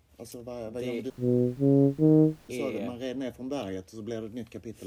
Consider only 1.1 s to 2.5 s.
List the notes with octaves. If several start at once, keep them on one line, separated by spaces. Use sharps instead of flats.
B2
C#3
D#3